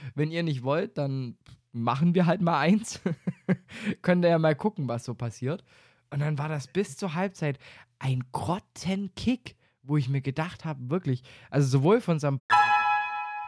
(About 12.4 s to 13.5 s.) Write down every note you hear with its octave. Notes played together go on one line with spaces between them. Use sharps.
G#5 B5 E6 G#6 A6